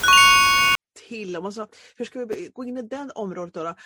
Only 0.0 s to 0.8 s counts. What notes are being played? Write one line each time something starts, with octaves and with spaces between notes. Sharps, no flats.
C#6 F#6 C#7 F7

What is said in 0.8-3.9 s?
till. Om så, hur ska vi gå in i den området då, då?